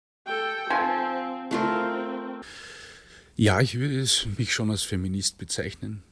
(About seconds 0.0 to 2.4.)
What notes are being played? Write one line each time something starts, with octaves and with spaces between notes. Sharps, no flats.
A4 G5
F3 C4 A4 G#5
A3 C4 F4 A#4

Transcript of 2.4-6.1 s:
Ja, ich würde mich schon als Feminist bezeichnen.